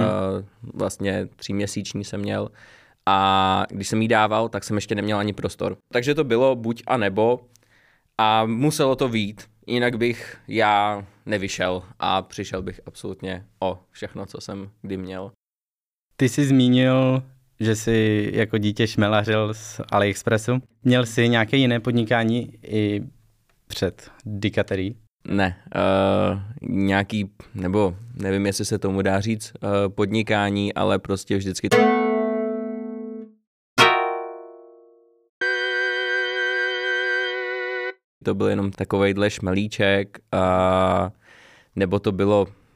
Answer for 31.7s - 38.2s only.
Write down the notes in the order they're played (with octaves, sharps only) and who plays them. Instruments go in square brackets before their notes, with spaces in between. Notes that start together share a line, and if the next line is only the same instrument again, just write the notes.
[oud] A3 B3
[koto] F4 F#4 A#4 D#5 E5 G5
[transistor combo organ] F#4 B4 [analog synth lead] G6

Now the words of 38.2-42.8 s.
to byl jenom takovejhle šmelíček, uh, nebo to bylo